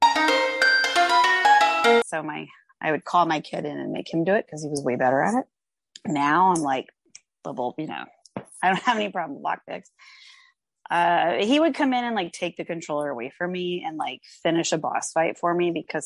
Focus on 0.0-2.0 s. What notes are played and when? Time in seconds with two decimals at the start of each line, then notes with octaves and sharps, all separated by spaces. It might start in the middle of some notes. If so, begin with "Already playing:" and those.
0.02 A#5
0.16 D#4
0.28 C5
0.62 G6
0.84 C5
0.96 F4
1.09 B5
1.24 F#4
1.45 G#5
1.61 E4
1.84 A#3